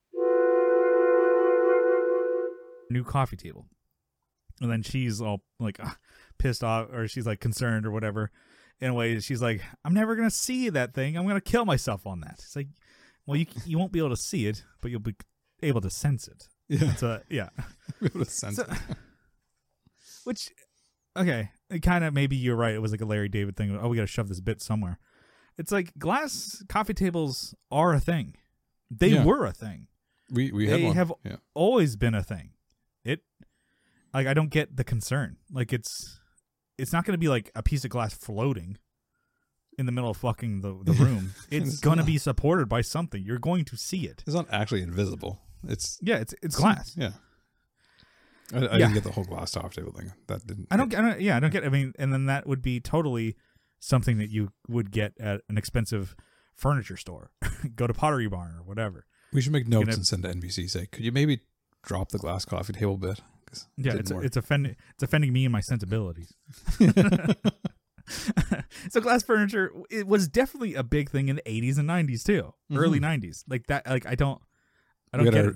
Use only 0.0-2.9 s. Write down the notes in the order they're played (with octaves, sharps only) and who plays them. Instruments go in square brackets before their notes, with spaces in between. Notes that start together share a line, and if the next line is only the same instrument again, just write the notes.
[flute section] F4 F#4 A4 B4